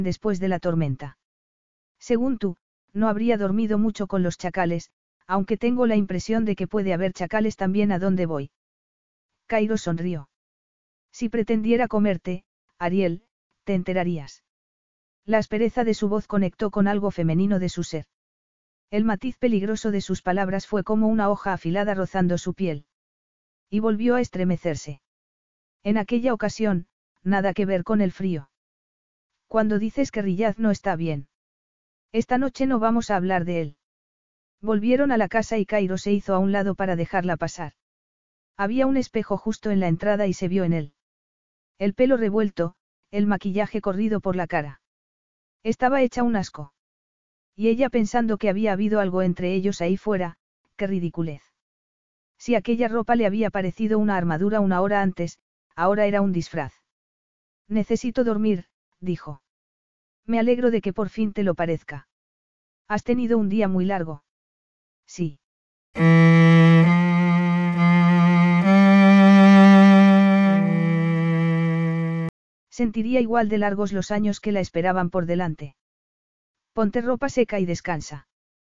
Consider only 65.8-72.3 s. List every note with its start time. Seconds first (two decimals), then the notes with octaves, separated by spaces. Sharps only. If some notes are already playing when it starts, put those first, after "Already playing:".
65.98 E3
66.87 F3
67.76 F3
68.65 G3
70.44 E3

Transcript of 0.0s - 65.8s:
después de la tormenta. Según tú, no habría dormido mucho con los chacales, aunque tengo la impresión de que puede haber chacales también a donde voy. Cairo sonrió. Si pretendiera comerte, Ariel, te enterarías. La aspereza de su voz conectó con algo femenino de su ser. El matiz peligroso de sus palabras fue como una hoja afilada rozando su piel. Y volvió a estremecerse. En aquella ocasión, nada que ver con el frío. Cuando dices que Riyaz no está bien. Esta noche no vamos a hablar de él. Volvieron a la casa y Cairo se hizo a un lado para dejarla pasar. Había un espejo justo en la entrada y se vio en él. El pelo revuelto, el maquillaje corrido por la cara. Estaba hecha un asco. Y ella pensando que había habido algo entre ellos ahí fuera, qué ridiculez. Si aquella ropa le había parecido una armadura una hora antes, ahora era un disfraz. Necesito dormir, dijo. Me alegro de que por fin te lo parezca. Has tenido un día muy largo. Sí.